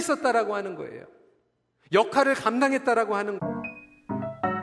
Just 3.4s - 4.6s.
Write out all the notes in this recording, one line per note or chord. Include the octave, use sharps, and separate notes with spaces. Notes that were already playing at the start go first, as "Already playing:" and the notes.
G1 A#3
D#7
G#2 C3
E5
G#2 F#3 C#5 F#5 E6 A#6